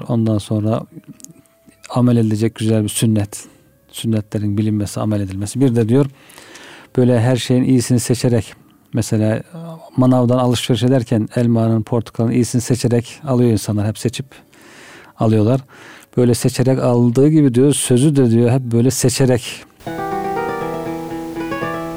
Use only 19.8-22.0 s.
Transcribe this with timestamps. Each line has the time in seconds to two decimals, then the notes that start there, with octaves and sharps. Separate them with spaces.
19.87 E3 F#5
19.98 G4
20.11 G3 F#4
20.24 G4
20.36 B3 A#4
20.49 D5
20.61 E3 E5
20.74 E5
20.86 E3
21.10 E3
21.36 E3 B4
21.51 C#5
21.61 E3 D5
21.74 E5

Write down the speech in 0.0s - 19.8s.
Ondan sonra amel edilecek güzel bir sünnet. Sünnetlerin bilinmesi, amel edilmesi. Bir de diyor böyle her şeyin iyisini seçerek mesela manavdan alışveriş ederken elmanın, portakalın iyisini seçerek alıyor insanlar. Hep seçip alıyorlar. Böyle seçerek aldığı gibi diyor sözü de diyor hep böyle seçerek